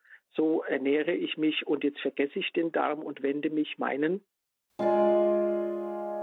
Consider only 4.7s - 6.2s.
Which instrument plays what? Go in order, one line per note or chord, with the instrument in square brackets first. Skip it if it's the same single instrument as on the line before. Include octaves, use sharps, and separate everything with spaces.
[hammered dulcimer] G#3 F4 G#4 D5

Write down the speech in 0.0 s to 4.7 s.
so ernähre ich mich und jetzt vergesse ich den Darm und wende mich meinen